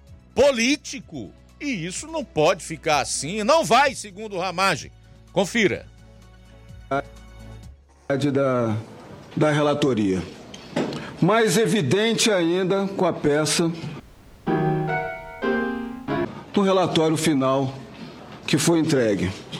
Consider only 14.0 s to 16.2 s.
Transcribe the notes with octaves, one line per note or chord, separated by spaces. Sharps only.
D#3 F#3 E4 G4
A#4 E5 F#5
A#3 C4 G4 G#4 C5
C#3 G#3 E4 F4